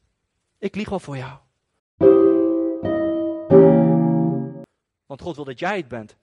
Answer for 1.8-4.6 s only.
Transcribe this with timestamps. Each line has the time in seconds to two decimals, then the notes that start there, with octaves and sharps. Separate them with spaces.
2.01 E4 G4 G#4 C5
2.83 E4 D#5
3.50 C#3 E3 A#3 C#4 G4 G#4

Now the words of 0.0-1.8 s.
Ik lieg wel voor jou.